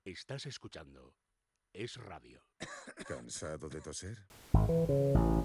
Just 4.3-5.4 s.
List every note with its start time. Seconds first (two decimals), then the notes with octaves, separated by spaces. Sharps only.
4.54 G#1
4.69 E3
4.89 C#3
5.15 A1